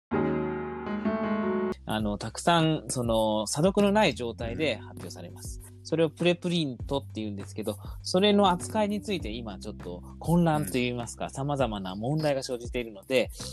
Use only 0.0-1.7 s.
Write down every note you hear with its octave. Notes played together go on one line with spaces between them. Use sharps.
D#2 D#3 F#3 G#3 C#4 G#4
G#3
A3
G#3
F#3